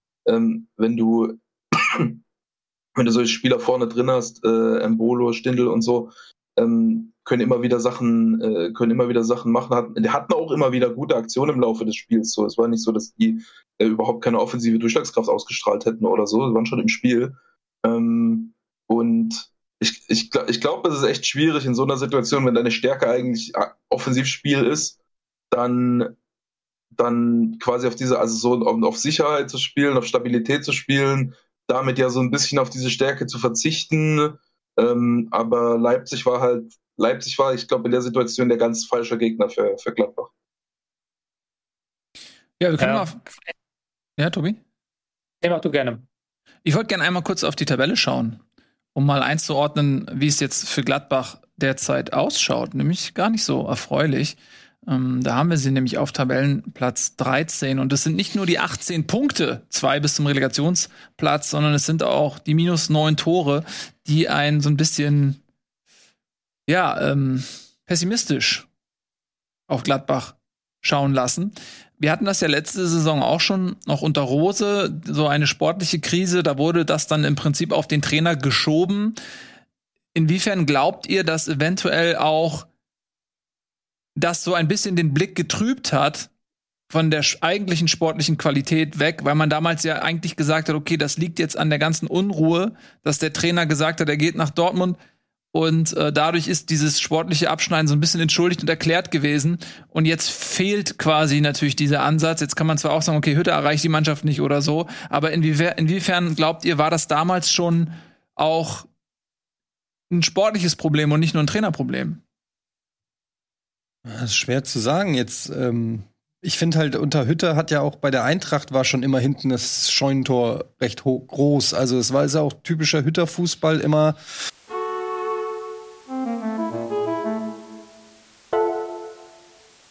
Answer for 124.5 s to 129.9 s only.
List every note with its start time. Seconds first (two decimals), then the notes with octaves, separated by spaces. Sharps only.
124.68 F#4 A4
126.09 C4
126.25 A#3
126.41 A3
126.58 E4
126.72 A#2
126.91 G#4
127.07 E4
127.25 A3
128.53 F4 A4 E5 F#5